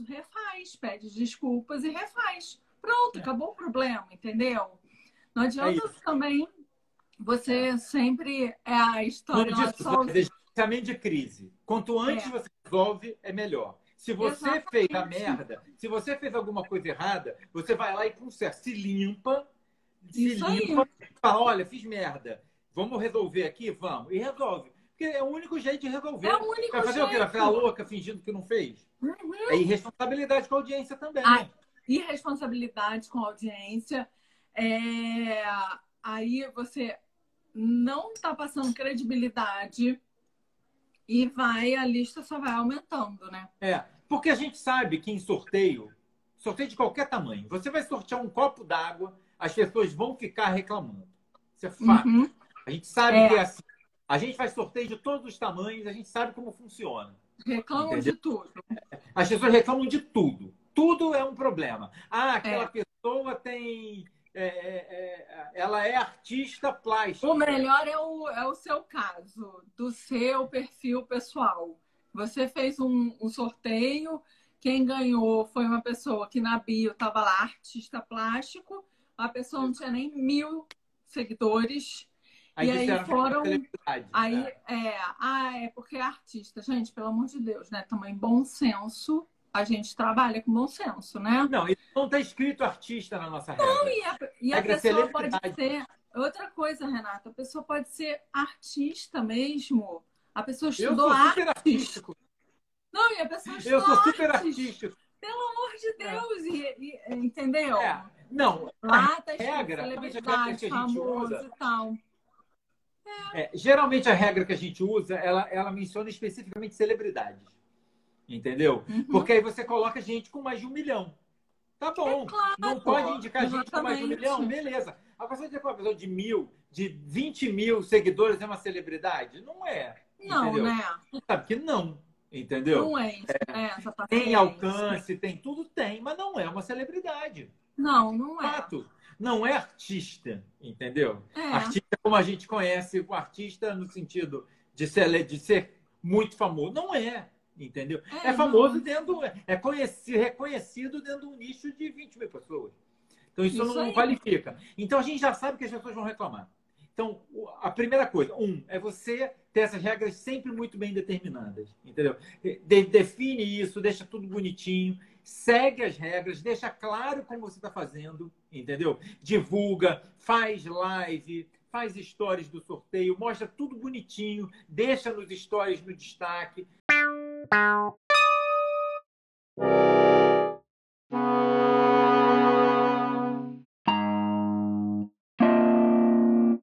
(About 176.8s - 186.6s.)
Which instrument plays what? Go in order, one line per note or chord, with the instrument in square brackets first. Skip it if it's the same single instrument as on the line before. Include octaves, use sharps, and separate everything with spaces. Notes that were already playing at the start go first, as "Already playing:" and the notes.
[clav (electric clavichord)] D4
G#3
[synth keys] D5 D#6
[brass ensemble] C2 E3 F#4 G#4 A#4 D5
[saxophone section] C#3 B3
[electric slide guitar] G#2 A#5
A#3 C4 D4 F4 D#5 E5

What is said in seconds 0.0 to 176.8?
Refaz, pede desculpas e refaz. Pronto, é. acabou o problema, entendeu? Não adianta é também você é. sempre é a história. Disse, só... de crise. Quanto antes é. você resolve, é melhor. Se você Exatamente. fez a merda, se você fez alguma coisa errada, você vai lá e conserta. Se limpa, se Isso limpa, aí. fala, olha, fiz merda. Vamos resolver aqui? Vamos. E resolve. Porque é o único jeito de resolver. É o único vai fazer jeito. o quê? Vai ficar louca fingindo que não fez? Uhum. É irresponsabilidade com a audiência também. Ah, irresponsabilidade com a audiência. É... Aí você não está passando credibilidade e vai, a lista só vai aumentando, né? É, porque a gente sabe que em sorteio, sorteio de qualquer tamanho, você vai sortear um copo d'água, as pessoas vão ficar reclamando. Isso é fato. Uhum. A gente sabe é. que é assim. A gente faz sorteio de todos os tamanhos, a gente sabe como funciona. Reclamam entendeu? de tudo. As pessoas reclamam de tudo. Tudo é um problema. Ah, aquela é. pessoa tem é, é, é, ela é artista plástica. O melhor é o, é o seu caso, do seu perfil pessoal. Você fez um, um sorteio, quem ganhou foi uma pessoa que na bio estava lá, artista plástico, a pessoa não tinha nem mil seguidores. Aí e aí foram. Aí né? é, ah, é porque é artista. Gente, pelo amor de Deus, né? Também bom senso a gente trabalha com bom senso, né? Não, não está escrito artista na nossa regra. Não, e a, e a pessoa pode ser. Outra coisa, Renata, a pessoa pode ser artista mesmo. A pessoa estudou Eu sou super arte. artístico. Não, e a pessoa estudou Eu sou super artístico. Pelo amor de é. Deus, é. e, e, entendeu? É. Não, Lá tá regra, celebridade, famoso usa, e tal. É. É, geralmente a regra que a gente usa, ela, ela menciona especificamente celebridades. Entendeu? Uhum. Porque aí você coloca gente com mais de um milhão. Tá bom. É claro, não pode indicar gente com mais de um milhão? Beleza. Agora você uma pessoa de mil, de 20 mil seguidores é uma celebridade? Não é. Não, entendeu? né? Sabe que não. Entendeu? Não é, é essa Tem alcance, tem tudo, tem, mas não é uma celebridade. Não, não é. Fato. Não é artista, entendeu? É. Artista como a gente conhece, o artista no sentido de ser, de ser muito famoso. Não é, entendeu? É, é famoso não. dentro, é conhecido, reconhecido dentro de um nicho de 20 mil pessoas. Então isso, isso não aí. qualifica. Então a gente já sabe que as pessoas vão reclamar. Então, a primeira coisa, um, é você ter essas regras sempre muito bem determinadas, entendeu? De, define isso, deixa tudo bonitinho, segue as regras, deixa claro como você está fazendo, entendeu? Divulga, faz live, faz stories do sorteio, mostra tudo bonitinho, deixa nos stories no destaque,